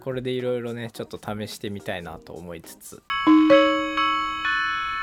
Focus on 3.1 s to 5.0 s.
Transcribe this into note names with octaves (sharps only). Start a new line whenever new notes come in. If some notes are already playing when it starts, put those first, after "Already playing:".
Already playing: C#6 E6 G#6 C#7 F#7
D#4
C#5 C#6 E6 G#6 C#7 F#7
C#6 E6 G#6 C#7 F#7
C#6 F#6 A6 D#7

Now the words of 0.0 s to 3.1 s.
これでいろいろねちょっと試してみたいなと思いつつ。